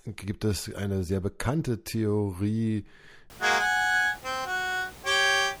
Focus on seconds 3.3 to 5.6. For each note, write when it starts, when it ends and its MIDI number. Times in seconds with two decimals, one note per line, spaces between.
3.41 3.58 56
3.41 3.58 58
3.41 3.58 66
3.60 4.10 78
3.60 4.10 80
4.24 4.42 60
4.46 4.83 66
5.05 5.49 67
5.05 5.49 73
5.05 5.49 79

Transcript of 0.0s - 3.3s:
gibt es eine sehr bekannte Theorie,